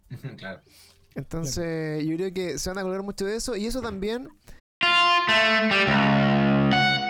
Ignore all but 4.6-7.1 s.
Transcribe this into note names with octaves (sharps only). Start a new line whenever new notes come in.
F4
A3
G3
C#2
F#5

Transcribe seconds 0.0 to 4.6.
claro. Entonces, yo creo que se van a colgar mucho de eso y eso también